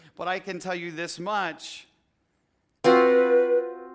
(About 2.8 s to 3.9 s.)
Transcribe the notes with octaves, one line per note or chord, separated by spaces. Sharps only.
C4 F4 F#4 B4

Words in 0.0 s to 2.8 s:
But I can tell you this much